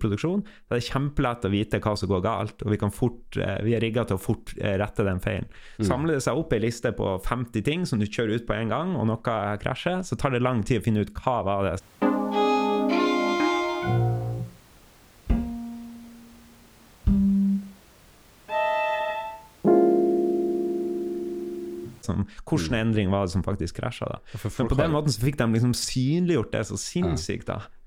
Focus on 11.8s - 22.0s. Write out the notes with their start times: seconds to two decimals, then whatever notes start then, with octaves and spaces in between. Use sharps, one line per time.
12.02 G#3 C4 D4
12.33 G#4
12.90 F4
13.40 D#4 G#5
13.82 A#1 F#5
15.30 A#3
17.07 G3
18.49 D#5 E5 A5
19.64 F3 G#3 A#3 C#4 E4 F4